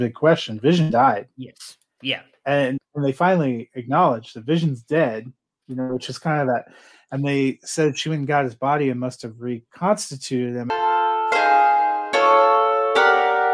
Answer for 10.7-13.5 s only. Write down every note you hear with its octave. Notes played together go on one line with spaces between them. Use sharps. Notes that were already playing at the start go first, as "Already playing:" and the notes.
Already playing: F4 A4 C5 F5
D#4 G#4 C5 F5
F4 A4 C#5
G4 A#4 D5 F#5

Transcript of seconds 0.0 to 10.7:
big question. Vision died. Yes. Yeah. And and they finally acknowledged the vision's dead you know which is kind of that and they said she went and got his body and must have reconstituted him